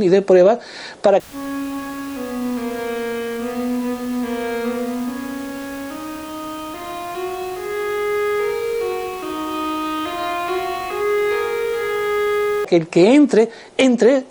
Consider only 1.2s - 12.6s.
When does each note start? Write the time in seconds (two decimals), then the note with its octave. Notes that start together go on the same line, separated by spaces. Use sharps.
1.33 C#4
1.74 C#4
2.16 B3
2.57 A#3
3.41 B3
3.82 B3
4.23 A#3
4.65 B3
5.07 C#4
5.90 D#4
6.74 F4
7.15 F#4
7.56 G#4
8.39 A#4
8.81 F#4
9.23 D#4
10.06 F4
10.48 F#4
10.89 G#4
11.31 A#4
11.73 G#4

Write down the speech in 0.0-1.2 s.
y de prueba para